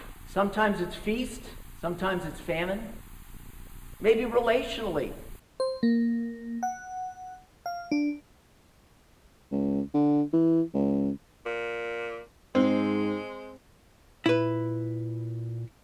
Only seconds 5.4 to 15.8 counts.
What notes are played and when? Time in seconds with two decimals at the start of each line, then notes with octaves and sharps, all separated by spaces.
5.60 C5
5.83 A#3
6.63 F#5
7.66 F5
7.91 D4
9.51 C#2
9.94 D3
10.33 E3
10.74 C#2
11.46 A#2
12.55 G#2 G#3 C4
14.26 A#2 E4 B4